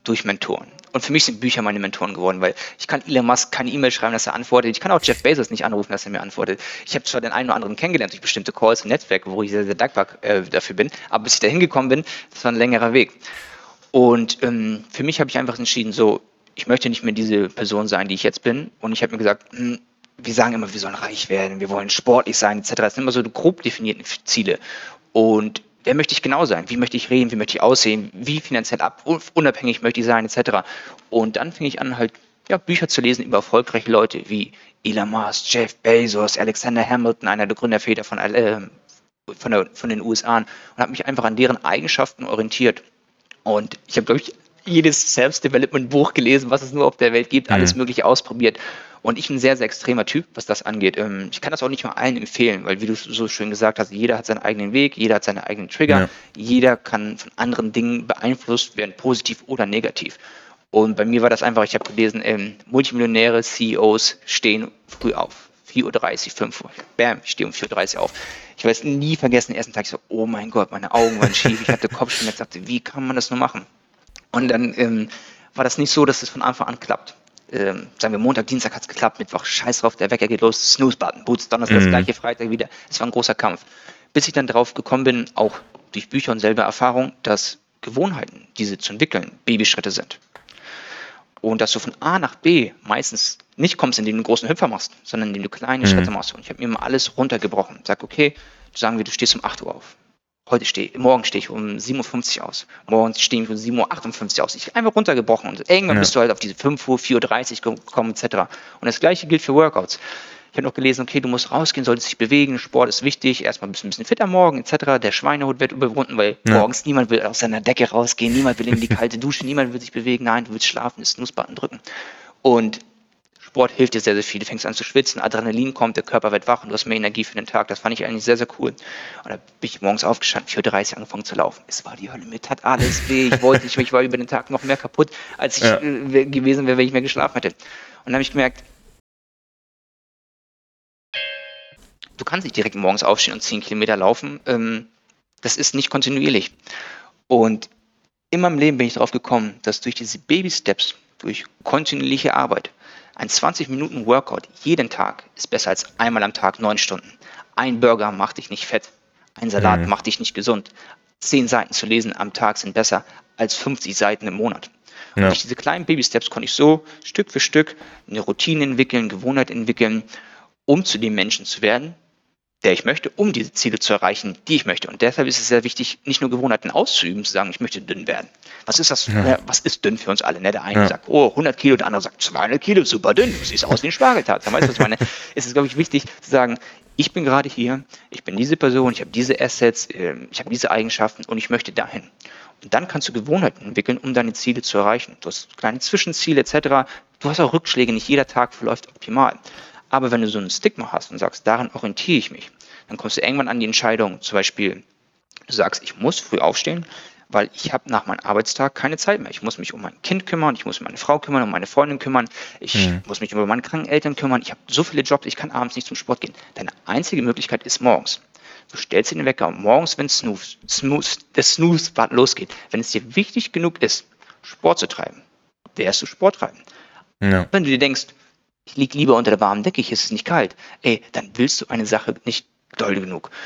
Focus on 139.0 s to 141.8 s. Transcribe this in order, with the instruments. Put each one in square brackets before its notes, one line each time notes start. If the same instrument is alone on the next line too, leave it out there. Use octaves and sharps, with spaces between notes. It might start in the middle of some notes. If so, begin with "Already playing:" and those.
[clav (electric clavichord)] C5 C#5 D#5 G#5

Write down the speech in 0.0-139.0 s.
Durch Mentoren. Und für mich sind Bücher meine Mentoren geworden, weil ich kann Elon Musk keine E-Mail schreiben, dass er antwortet. Ich kann auch Jeff Bezos nicht anrufen, dass er mir antwortet. Ich habe zwar den einen oder anderen kennengelernt durch bestimmte Calls im Netzwerk, wo ich sehr, sehr dankbar äh, dafür bin, aber bis ich da hingekommen bin, das war ein längerer Weg. Und ähm, für mich habe ich einfach entschieden, so, ich möchte nicht mehr diese Person sein, die ich jetzt bin. Und ich habe mir gesagt, hm, wir sagen immer, wir sollen reich werden, wir wollen sportlich sein, etc. Das sind immer so grob definierte Ziele. Und wer möchte ich genau sein? Wie möchte ich reden? Wie möchte ich aussehen? Wie finanziell ab, unabhängig möchte ich sein, etc. Und dann fing ich an, halt ja, Bücher zu lesen über erfolgreiche Leute wie Elon Musk, Jeff Bezos, Alexander Hamilton, einer der Gründerväter von, äh, von, der, von den USA, und habe mich einfach an deren Eigenschaften orientiert. Und ich habe, glaube ich, jedes Self-Development-Buch gelesen, was es nur auf der Welt gibt, alles mhm. Mögliche ausprobiert. Und ich bin ein sehr, sehr extremer Typ, was das angeht. Ähm, ich kann das auch nicht mal allen empfehlen, weil, wie du so schön gesagt hast, jeder hat seinen eigenen Weg, jeder hat seine eigenen Trigger, ja. jeder kann von anderen Dingen beeinflusst werden, positiv oder negativ. Und bei mir war das einfach, ich habe gelesen, ähm, Multimillionäre, CEOs stehen früh auf. 4.30 Uhr, 5 Uhr. Bam, ich stehe um 4.30 Uhr auf. Ich werde es nie vergessen, den ersten Tag, ich so, oh mein Gott, meine Augen waren schief, ich hatte Kopfschmerzen, ich dachte, wie kann man das nur machen? Und dann ähm, war das nicht so, dass es von Anfang an klappt. Ähm, sagen wir Montag, Dienstag hat es geklappt, Mittwoch, scheiß drauf, der Wecker geht los, Snooze-Button, Boots, Donnerstag mhm. das gleiche, Freitag wieder. Es war ein großer Kampf. Bis ich dann darauf gekommen bin, auch durch Bücher und selber Erfahrung, dass Gewohnheiten, diese zu entwickeln, Babyschritte sind. Und dass du von A nach B meistens nicht kommst, indem du einen großen Hüpfer machst, sondern indem du kleine mhm. Schritte machst. Und ich habe mir mal alles runtergebrochen. Sag, okay, sagen wir, du stehst um 8 Uhr auf. Heute stehe, morgen stehe ich um 7.50 Uhr aus. Morgen stehe ich um 7.58 Uhr aus. Ich habe einfach runtergebrochen und irgendwann ja. bist du halt auf diese 5 Uhr, 4.30 Uhr gekommen, etc. Und das gleiche gilt für Workouts. Ich habe noch gelesen, okay, du musst rausgehen, solltest dich bewegen, Sport ist wichtig, erstmal bist du ein bisschen fitter morgen, etc. Der Schweinehut wird überwunden, weil ja. morgens niemand will aus seiner Decke rausgehen, niemand will in die kalte Dusche, niemand will sich bewegen, nein, du willst schlafen, ist Snooze-Button drücken. Und Sport hilft dir sehr, sehr viel. Du fängst an zu schwitzen, Adrenalin kommt, der Körper wird wach und du hast mehr Energie für den Tag. Das fand ich eigentlich sehr, sehr cool. Und da bin ich morgens aufgestanden, 4.30 Uhr angefangen zu laufen. Es war die Hölle mit, hat alles weh. Ich wollte nicht, ich war über den Tag noch mehr kaputt, als ich ja. Äh, gewesen wäre, wenn ich mehr geschlafen hätte. Und dann habe ich gemerkt,